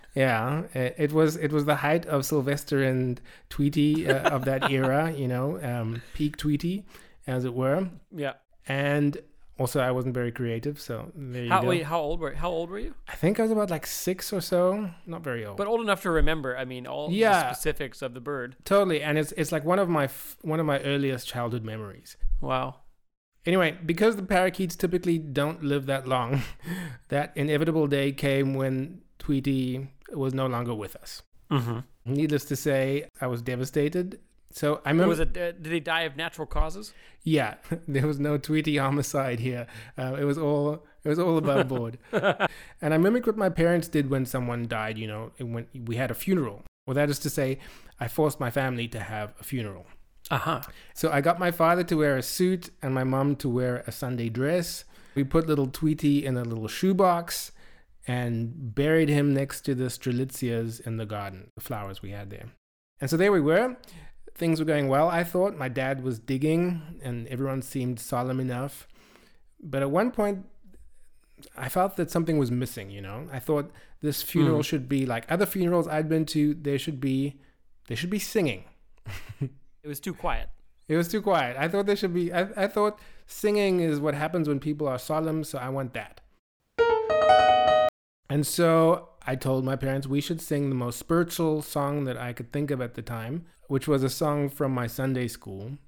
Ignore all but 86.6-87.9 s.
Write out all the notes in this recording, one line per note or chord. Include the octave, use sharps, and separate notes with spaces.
A#4
A4
D#5
D#5
F#5
D#5
F#5
D#5